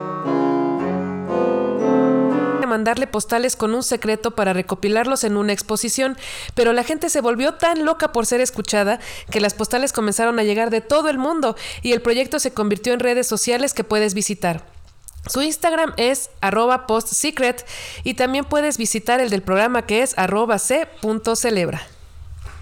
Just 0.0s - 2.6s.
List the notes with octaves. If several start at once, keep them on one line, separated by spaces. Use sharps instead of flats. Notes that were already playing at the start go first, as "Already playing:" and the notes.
Already playing: D#3 F#3
C#3 E3 G#3 C#4 F4
F#2 C#3 F#3
F2 C3 F3 G#3 B3
D3 F#3 A3 C4
C#3 F#3 B3 D4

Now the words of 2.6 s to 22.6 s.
a mandarle postales con un secreto para recopilarlos en una exposición, pero la gente se volvió tan loca por ser escuchada que las postales comenzaron a llegar de todo el mundo y el proyecto se convirtió en redes sociales que puedes visitar. Su Instagram es arroba postsecret y también puedes visitar el del programa que es arroba c.celebra.